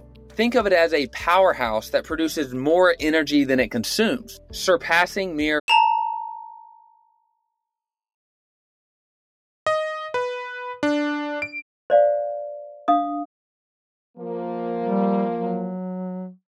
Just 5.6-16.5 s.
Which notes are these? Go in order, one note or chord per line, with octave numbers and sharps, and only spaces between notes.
A5 A#5 E7
D#5
B4
D4
D7
C5 D5 F5
D4 F5 D#6
F3 A#3
G3
F#3